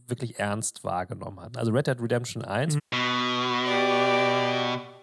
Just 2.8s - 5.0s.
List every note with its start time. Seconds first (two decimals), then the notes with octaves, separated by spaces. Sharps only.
2.93 B2
3.66 G4 D5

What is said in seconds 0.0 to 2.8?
wirklich ernst wahrgenommen hat. Also Red Dead Redemption 1 mhm.